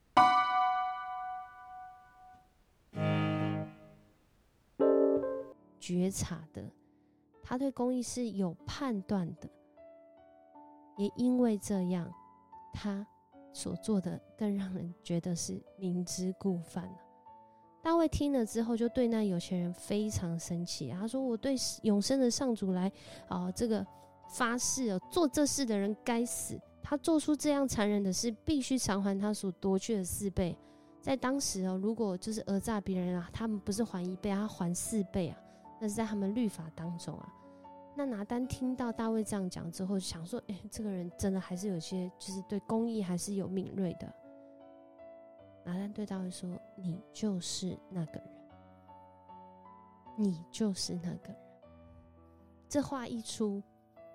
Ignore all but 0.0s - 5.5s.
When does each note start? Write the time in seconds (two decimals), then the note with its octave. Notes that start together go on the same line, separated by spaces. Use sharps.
0.17 F#5 B5 D6
2.96 G#2 D#3
4.80 C#4 G4 A4 C5 D5 D#5
5.23 C5